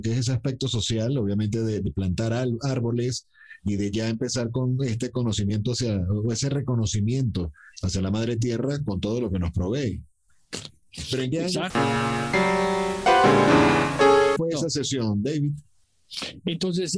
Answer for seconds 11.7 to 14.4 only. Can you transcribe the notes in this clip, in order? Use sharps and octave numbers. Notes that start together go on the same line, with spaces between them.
A#2 C#3
F#3 G3 C7
F4 G4 B4 C5 F5 F#5
A#2 D3 G3 G#3 C#4
E2 G#2 C#3 E3 D4
C#4 G#4 A4 C#5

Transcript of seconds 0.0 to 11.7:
que es ese aspecto social, obviamente de, de plantar al- árboles y de ya empezar con este conocimiento hacia, o ese reconocimiento hacia la madre tierra con todo lo que nos provee. Pero ¿en qué año